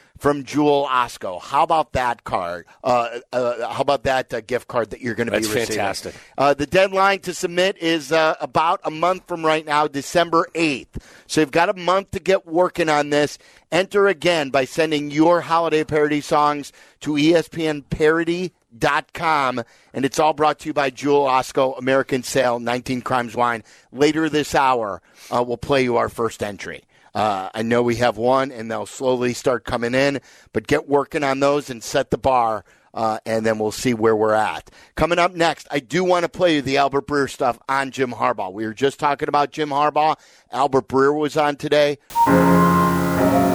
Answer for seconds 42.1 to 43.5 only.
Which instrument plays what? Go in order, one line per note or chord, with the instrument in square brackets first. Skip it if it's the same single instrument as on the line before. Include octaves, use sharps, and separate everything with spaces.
[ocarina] A#5
[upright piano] F#1 F2 C#3 F3 [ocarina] C6
[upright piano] A#1 G#2 F#3 C#4 [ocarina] D#5
[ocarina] F5